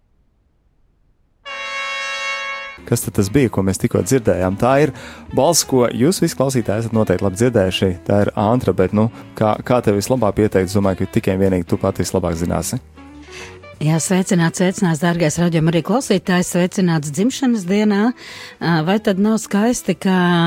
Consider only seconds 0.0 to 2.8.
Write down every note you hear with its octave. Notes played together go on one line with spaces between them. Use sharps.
A3 C4 C#5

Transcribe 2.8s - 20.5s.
kas tas bija, ko mēs tikko dzirdējām. Tā ir balss, ko jūs visi klausītāji esat noteikti labi dzirdējuši. Tā ir Antra, bet nu, kā, kā tev vislabāk pieteikt, domāju, ka tikai vienīgi tu pati vislabāk zināsi. Jā, sveicināts, sveicināts, dārgais raidījuma arī klausītājs, sveicināts dzimšanas dienā. Vai tad nav skaisti, ka